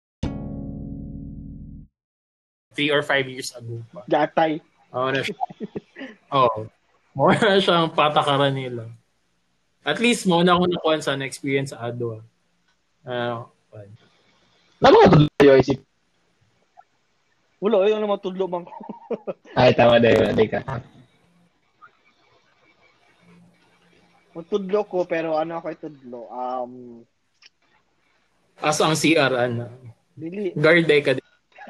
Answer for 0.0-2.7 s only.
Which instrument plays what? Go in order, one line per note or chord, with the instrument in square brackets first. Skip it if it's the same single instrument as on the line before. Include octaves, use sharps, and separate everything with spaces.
[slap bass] D#1 C#2 C#4